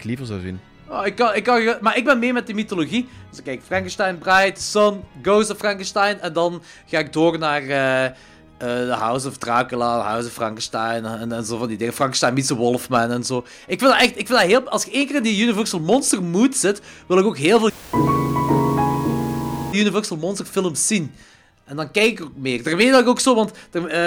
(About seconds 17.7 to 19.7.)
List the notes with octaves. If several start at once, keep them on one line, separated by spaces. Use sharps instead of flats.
D#2 C#3 E3 B5
C#6
B5
D#2 C#3 E3 A#5
G#5
D#2 C#3 E3